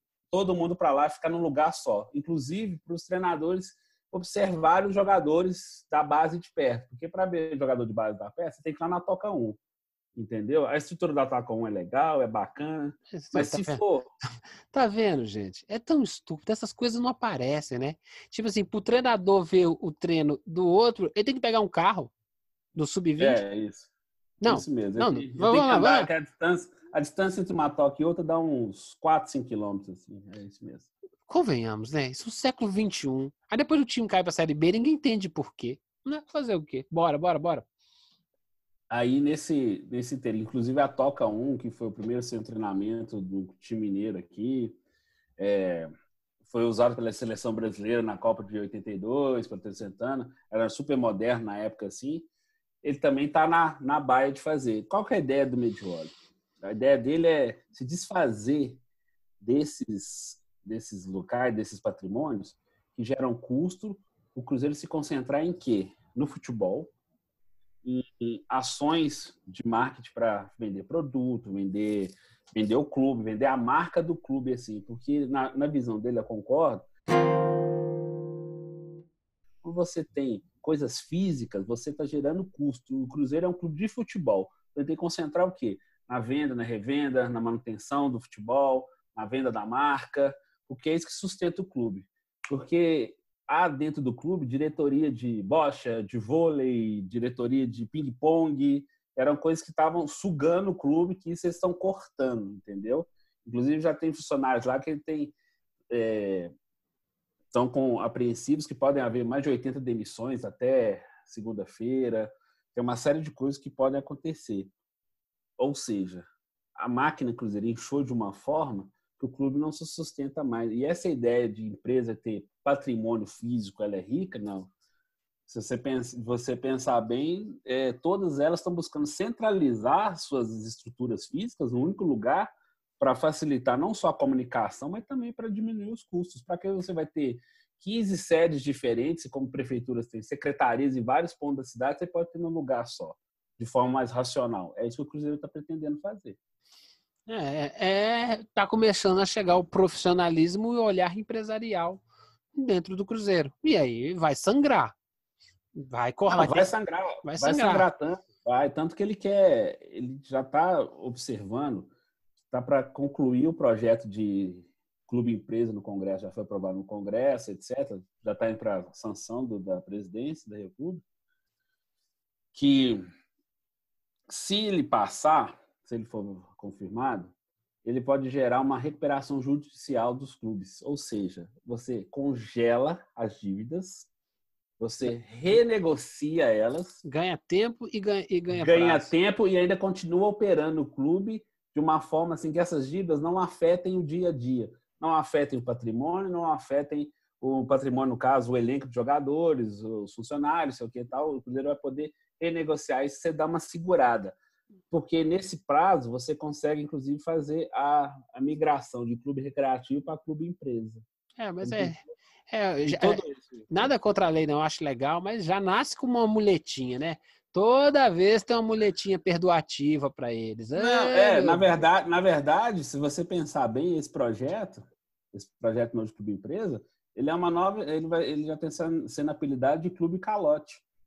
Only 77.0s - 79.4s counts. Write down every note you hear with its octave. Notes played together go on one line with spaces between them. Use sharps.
D#3 F3 A#3 C4 F4